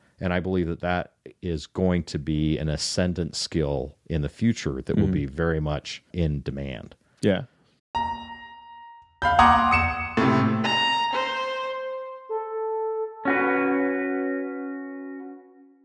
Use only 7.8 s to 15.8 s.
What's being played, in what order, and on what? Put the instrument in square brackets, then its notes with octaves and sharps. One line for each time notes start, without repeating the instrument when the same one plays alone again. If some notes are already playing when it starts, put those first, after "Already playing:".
[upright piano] A#5
F5 B5 G6
F#5 A#5 C6 D6 D#6 G#6
D#6 C#7 E7
A2 C3
[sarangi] A#5
C5
[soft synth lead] A4
[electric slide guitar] C#4 F#4 B4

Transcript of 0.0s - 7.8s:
and i believe that that is going to be an ascendant skill in the future that will mm-hmm. be very much in demand Yeah.